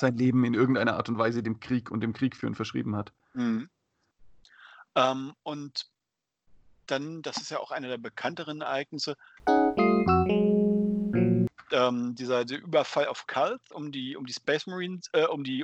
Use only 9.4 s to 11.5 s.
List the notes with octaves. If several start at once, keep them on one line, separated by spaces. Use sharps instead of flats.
C#4 D#4 G#4 F#5
G3 A3 F4 D#6 C7
F2 F#4 E6
F#3 G#3
A#2 F3 F#3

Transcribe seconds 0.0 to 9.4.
sein Leben in irgendeiner Art und Weise dem Krieg und dem Krieg führen verschrieben hat. Mhm. Ähm, und dann, das ist ja auch einer der bekannteren Ereignisse,